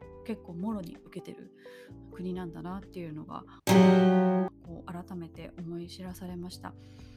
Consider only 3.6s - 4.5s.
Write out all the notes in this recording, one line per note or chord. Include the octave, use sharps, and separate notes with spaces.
F3 F#3 G4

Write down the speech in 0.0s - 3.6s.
結構もろに受けてる国なんだなっていうのが